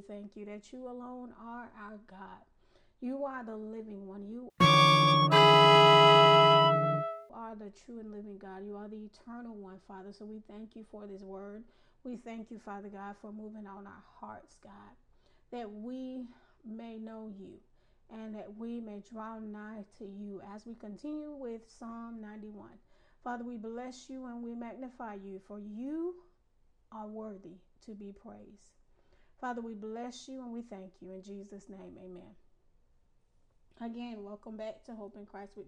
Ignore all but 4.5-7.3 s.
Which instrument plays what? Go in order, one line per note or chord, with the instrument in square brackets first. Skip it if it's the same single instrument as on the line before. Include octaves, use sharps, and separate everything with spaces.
[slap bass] D3 E3 F3 [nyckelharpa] C#5 D6 [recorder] C#6
[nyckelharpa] G#4 [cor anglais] E5 [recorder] B5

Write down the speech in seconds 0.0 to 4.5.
thank you that you alone are our God. You are the living one. You